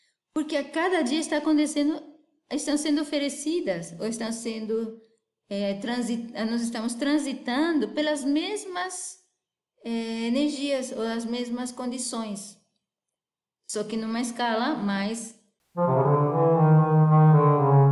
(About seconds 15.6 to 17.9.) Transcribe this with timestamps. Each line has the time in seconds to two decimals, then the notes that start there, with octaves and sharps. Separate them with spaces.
15.77 F3
15.87 C3
15.95 C#3
16.03 D3
16.30 E3
16.55 D#3
16.80 D#3
17.06 D#3
17.32 D3
17.58 C#3